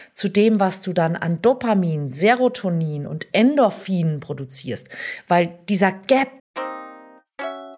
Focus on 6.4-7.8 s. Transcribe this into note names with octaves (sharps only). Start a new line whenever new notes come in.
G3 A#3 C4 D#4
C#4 F#4 E5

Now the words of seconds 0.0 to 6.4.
zu dem, was du dann an Dopamin, Serotonin und Endorphinen produzierst, weil dieser Gap